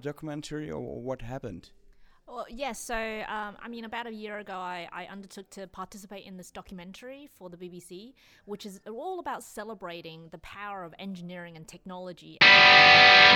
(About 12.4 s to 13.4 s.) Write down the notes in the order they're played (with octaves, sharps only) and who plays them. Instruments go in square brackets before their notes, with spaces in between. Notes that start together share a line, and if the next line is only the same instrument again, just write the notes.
[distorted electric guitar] G3 B3